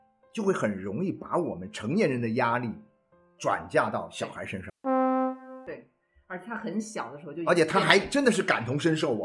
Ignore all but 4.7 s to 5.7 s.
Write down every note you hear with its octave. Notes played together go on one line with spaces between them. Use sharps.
C4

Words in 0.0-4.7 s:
就会很容易把我们成年人的压力转嫁到小孩身上。